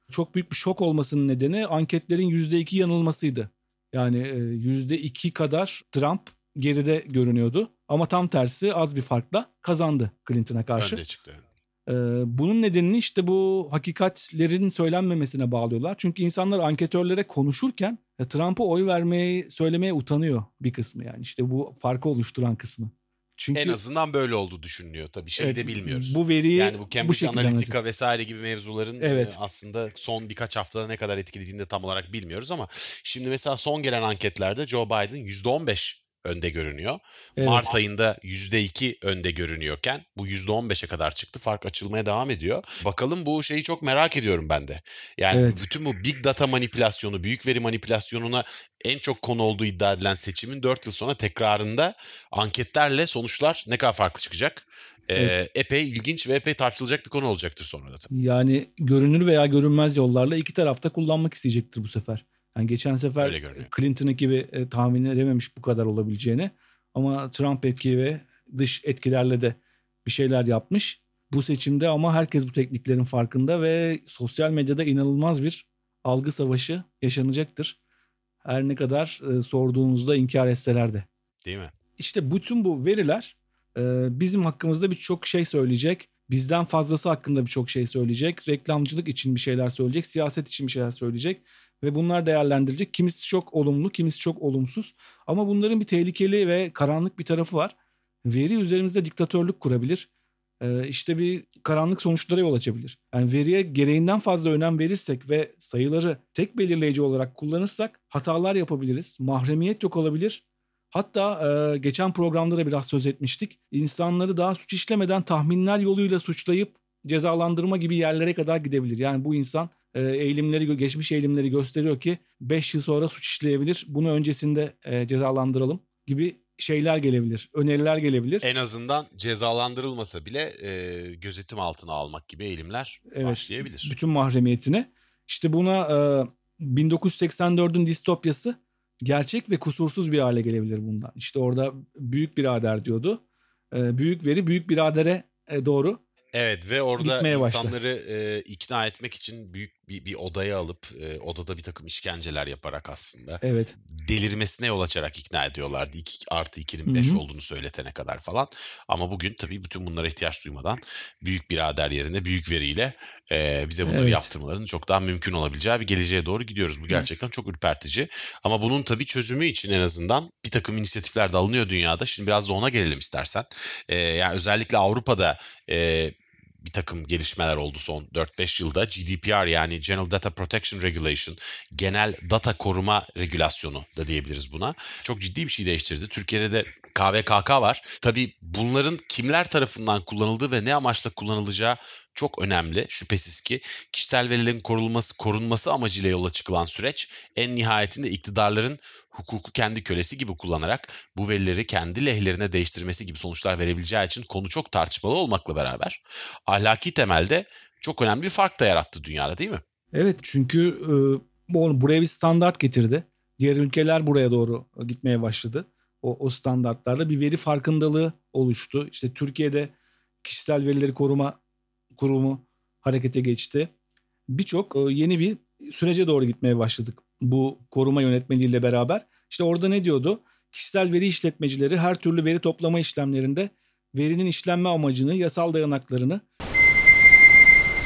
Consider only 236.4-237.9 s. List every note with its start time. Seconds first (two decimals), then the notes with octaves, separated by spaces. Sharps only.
236.54 C7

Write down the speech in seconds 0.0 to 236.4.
Çok büyük bir şok olmasının nedeni anketlerin %2 yanılmasıydı. Yani %2 e, kadar Trump geride görünüyordu. Ama tam tersi az bir farkla kazandı Clinton'a karşı. Önde çıktı. Ee, bunun nedenini işte bu hakikatlerin söylenmemesine bağlıyorlar. Çünkü insanlar anketörlere konuşurken Trump'a oy vermeyi söylemeye utanıyor bir kısmı yani. işte bu farkı oluşturan kısmı. Çünkü en azından böyle olduğu düşünülüyor tabii şeyi evet, de bilmiyoruz. Bu veriyi yani bu Cambridge bu Analytica vesaire gibi mevzuların evet. aslında son birkaç haftada ne kadar etkilediğini de tam olarak bilmiyoruz ama şimdi mesela son gelen anketlerde Joe Biden %15 önde görünüyor. Evet. Mart ayında %2 önde görünüyorken bu %15'e kadar çıktı. Fark açılmaya devam ediyor. Bakalım bu şeyi çok merak ediyorum ben de. Yani evet. bütün bu big data manipülasyonu, büyük veri manipülasyonuna en çok konu olduğu iddia edilen seçimin 4 yıl sonra tekrarında anketlerle sonuçlar ne kadar farklı çıkacak? Ee, evet. epey ilginç ve epey tartışılacak bir konu olacaktır sonra da. Yani görünür veya görünmez yollarla iki tarafta kullanmak isteyecektir bu sefer. Yani geçen sefer Clinton gibi e, tahmin edememiş bu kadar olabileceğini. Ama Trump etki ve dış etkilerle de bir şeyler yapmış. Bu seçimde ama herkes bu tekniklerin farkında ve sosyal medyada inanılmaz bir algı savaşı yaşanacaktır. Her ne kadar e, sorduğunuzda inkar etseler de. Değil mi? İşte bütün bu veriler e, bizim hakkımızda birçok şey söyleyecek. Bizden fazlası hakkında birçok şey söyleyecek. Reklamcılık için bir şeyler söyleyecek. Siyaset için bir şeyler söyleyecek ve bunlar değerlendirilecek. Kimisi çok olumlu, kimisi çok olumsuz. Ama bunların bir tehlikeli ve karanlık bir tarafı var. Veri üzerimizde diktatörlük kurabilir. Ee, işte bir karanlık sonuçlara yol açabilir. Yani veriye gereğinden fazla önem verirsek ve sayıları tek belirleyici olarak kullanırsak hatalar yapabiliriz. Mahremiyet yok olabilir. Hatta e, geçen programda da biraz söz etmiştik. İnsanları daha suç işlemeden tahminler yoluyla suçlayıp cezalandırma gibi yerlere kadar gidebilir. Yani bu insan e, eğilimleri, geçmiş eğilimleri gösteriyor ki 5 yıl sonra suç işleyebilir. Bunu öncesinde e, cezalandıralım gibi şeyler gelebilir, öneriler gelebilir. En azından cezalandırılmasa bile e, gözetim altına almak gibi eğilimler evet, başlayabilir. Bütün mahremiyetine. İşte buna e, 1984'ün distopyası gerçek ve kusursuz bir hale gelebilir bundan. İşte orada büyük birader diyordu. E, büyük veri büyük biradere e, doğru Evet ve orada insanları e, ikna etmek için büyük bir, bir odaya alıp e, odada bir takım işkenceler yaparak aslında evet. delirmesine yol açarak ikna ediyorlardı. 2 artı 2'nin 5 olduğunu söyletene kadar falan. Ama bugün tabii bütün bunlara ihtiyaç duymadan büyük birader yerine büyük veriyle e, bize bunları evet. yaptırmalarının çok daha mümkün olabileceği bir geleceğe doğru gidiyoruz. Bu gerçekten çok ürpertici. Ama bunun tabii çözümü için en azından bir takım inisiyatifler de alınıyor dünyada. Şimdi biraz da ona gelelim istersen. E, yani özellikle Avrupa'da e, bir takım gelişmeler oldu son 4-5 yılda. GDPR yani General Data Protection Regulation, genel data koruma regülasyonu da diyebiliriz buna. Çok ciddi bir şey değiştirdi. Türkiye'de de KVKK var. Tabii bunların kimler tarafından kullanıldığı ve ne amaçla kullanılacağı çok önemli. Şüphesiz ki kişisel verilerin korunması, korunması amacıyla yola çıkılan süreç en nihayetinde iktidarların hukuku kendi kölesi gibi kullanarak bu verileri kendi lehlerine değiştirmesi gibi sonuçlar verebileceği için konu çok tartışmalı olmakla beraber ahlaki temelde çok önemli bir fark da yarattı dünyada değil mi? Evet çünkü e, buraya bir standart getirdi. Diğer ülkeler buraya doğru gitmeye başladı. O, o standartlarla bir veri farkındalığı oluştu. İşte Türkiye'de kişisel verileri koruma kurumu harekete geçti. Birçok e, yeni bir sürece doğru gitmeye başladık bu koruma yönetmeliğiyle beraber. İşte orada ne diyordu? Kişisel veri işletmecileri her türlü veri toplama işlemlerinde verinin işlenme amacını, yasal dayanaklarını,